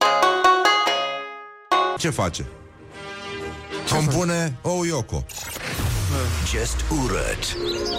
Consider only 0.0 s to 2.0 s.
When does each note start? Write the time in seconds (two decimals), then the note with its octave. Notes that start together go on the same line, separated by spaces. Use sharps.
0.01 C#3 G#3 G#4
0.22 F#4
0.44 F#4
0.65 G#4
0.86 C#3 G#3 G#4
1.72 C#3 G#3 F#4